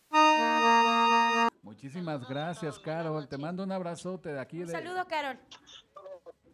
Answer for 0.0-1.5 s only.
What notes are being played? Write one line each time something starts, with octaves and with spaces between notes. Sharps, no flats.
D#4 A#5 D#6
A#3
A#3
A#3
A#3
A#3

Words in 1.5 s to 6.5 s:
Muchísimas Saludos gracias, Carol. Te mando un abrazote de aquí. Un de- saludo, Carol.